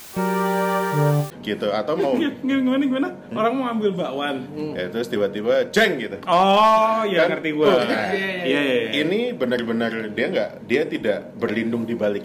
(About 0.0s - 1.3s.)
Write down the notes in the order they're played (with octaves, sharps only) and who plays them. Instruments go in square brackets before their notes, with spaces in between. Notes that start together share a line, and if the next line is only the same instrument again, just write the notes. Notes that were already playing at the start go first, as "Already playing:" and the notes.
[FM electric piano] F#3 [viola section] G4 D5 [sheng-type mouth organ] A#4
[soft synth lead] D3